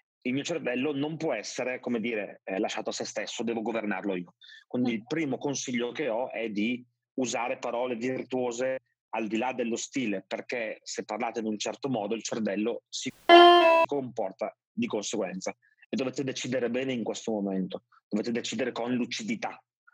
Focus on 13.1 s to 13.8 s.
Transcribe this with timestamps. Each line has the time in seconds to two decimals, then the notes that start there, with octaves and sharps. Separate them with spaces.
13.29 F4
13.61 E4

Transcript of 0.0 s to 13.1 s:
il mio cervello non può essere, come dire, eh, lasciato a se stesso, devo governarlo io. Quindi il primo consiglio che ho è di usare parole virtuose al di là dello stile, perché se parlate in un certo modo il cervello si